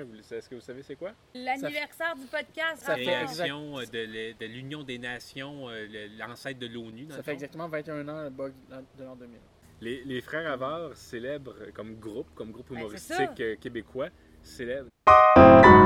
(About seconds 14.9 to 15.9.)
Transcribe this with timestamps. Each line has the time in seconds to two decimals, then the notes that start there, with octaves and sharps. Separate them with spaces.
15.07 D#5 F#5 C6 D6 D#6
15.36 F#1 A2 C4 E4 D#6
15.63 F#1 G#2 F#4 B5 A6 B6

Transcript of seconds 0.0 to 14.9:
Vous- Est-ce que vous savez c'est quoi? L'anniversaire du podcast. Ça fait rapport. exact- Création euh, de l'Union des Nations, euh, l'ancêtre de l'ONU. Ça fait fond. exactement 21 ans le bug de l'an 2000. Les, les frères Avard célèbrent comme groupe, comme groupe Ben, humoristique euh, québécois, célèbrent.